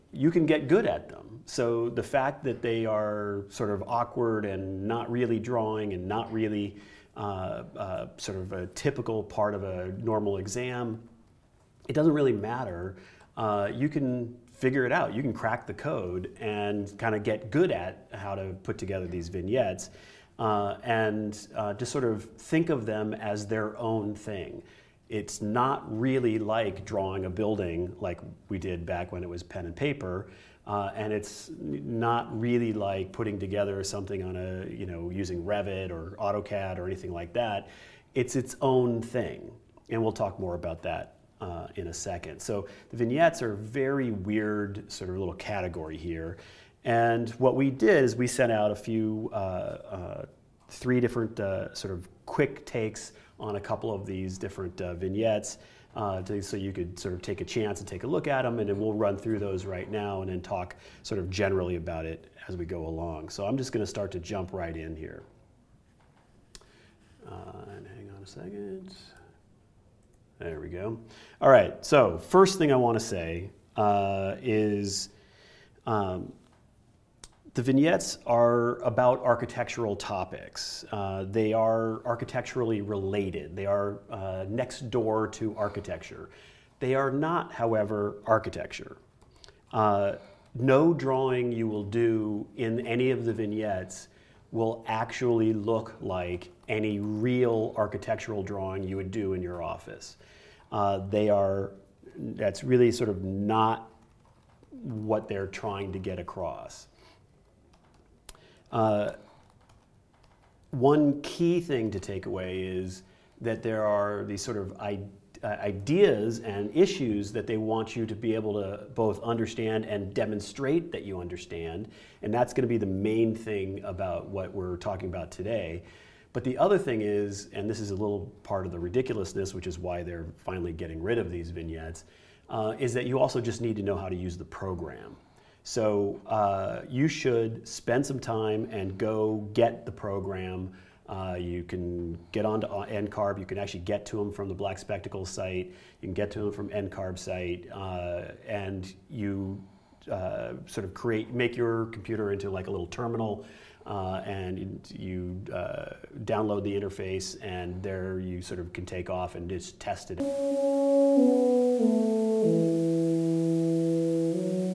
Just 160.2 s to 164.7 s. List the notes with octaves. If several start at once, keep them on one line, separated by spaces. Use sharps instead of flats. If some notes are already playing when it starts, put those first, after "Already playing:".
Already playing: C#4
C#4
B3
A3
E3
F#3